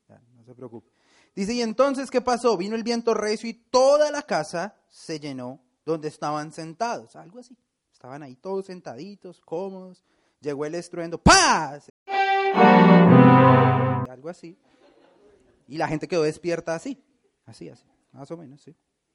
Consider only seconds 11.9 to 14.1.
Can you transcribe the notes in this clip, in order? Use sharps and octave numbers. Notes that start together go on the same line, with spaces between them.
G4
F3 G3 G#3 A#3 D4 F#4
G#2 C3 B3 C4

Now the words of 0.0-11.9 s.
No se preocupe. Dice, y entonces, ¿qué pasó? Vino el viento recio y toda la casa se llenó donde estaban sentados, algo así. Estaban ahí todos sentaditos, cómodos. Llegó el estruendo, ¡paz!